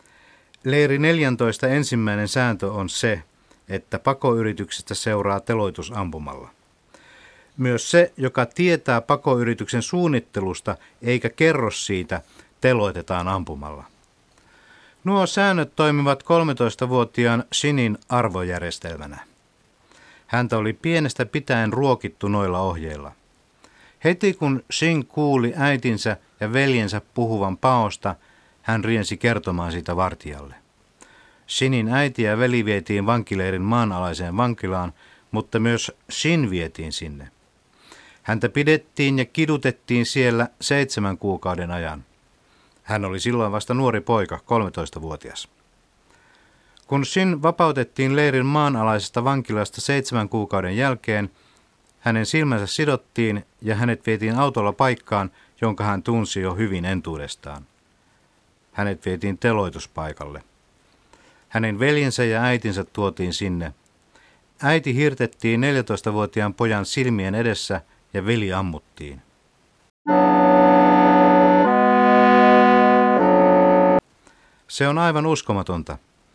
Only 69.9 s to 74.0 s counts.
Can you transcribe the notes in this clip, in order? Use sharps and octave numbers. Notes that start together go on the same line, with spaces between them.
E2 C#3 F#3 B3 D4
B2 G#3 B3
F2 C#3 F#3 B3 D4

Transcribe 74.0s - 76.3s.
Se on aivan uskomatonta.